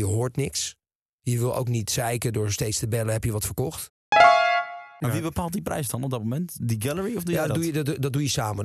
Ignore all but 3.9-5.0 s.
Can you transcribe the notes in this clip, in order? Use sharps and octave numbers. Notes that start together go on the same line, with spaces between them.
E5 F5 G#5 C#6